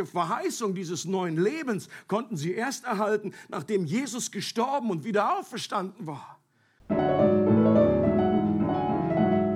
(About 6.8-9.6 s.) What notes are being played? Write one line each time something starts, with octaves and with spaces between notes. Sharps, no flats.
F#2 D3 F#3 E5
F#5
C#5
G#2 F#3 D5
A2 E3 A4
B4
C#5
E2 D3 F#3 D5
G#2 F#3 E5
F#5
G#2 E3
F#2 D3 F#3
F#5
G#5
F#2 C#3 E3
E5
G#2 F#3 F#5
E5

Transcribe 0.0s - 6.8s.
Verheißung dieses neuen Lebens konnten sie erst erhalten, nachdem Jesus gestorben und wieder auferstanden war.